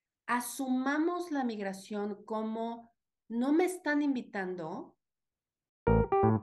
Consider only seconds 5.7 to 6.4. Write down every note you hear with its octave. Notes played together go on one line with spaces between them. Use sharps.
A1 A#4
G4
A2